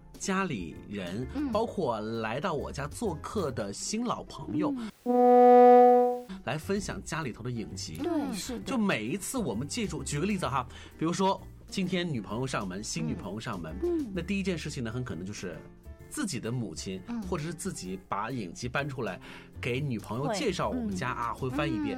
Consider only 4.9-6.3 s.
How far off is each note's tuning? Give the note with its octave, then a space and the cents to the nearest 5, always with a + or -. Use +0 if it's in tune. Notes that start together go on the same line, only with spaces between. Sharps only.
B3 -5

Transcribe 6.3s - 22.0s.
来分享家里头的影集。对，是的。就每一次我们记住，举个例子哈，比如说今天女朋友上门，新女朋友上门，嗯，那第一件事情呢，很可能就是自己的母亲，嗯。或者是自己把影集搬出来，给女朋友介绍我们家啊，会翻一遍。